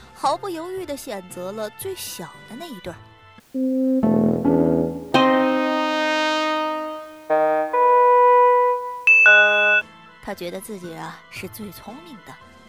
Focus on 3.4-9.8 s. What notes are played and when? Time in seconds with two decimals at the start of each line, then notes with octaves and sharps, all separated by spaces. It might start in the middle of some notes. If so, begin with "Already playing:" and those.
3.55 C4
4.03 E1 A3
4.45 E2 C#4 D4
5.14 C4 D#4 C5 D#5
7.30 D#3
7.74 B4
9.07 E7
9.26 G#3 F#6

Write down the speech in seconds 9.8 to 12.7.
他觉得自己啊是最聪明的，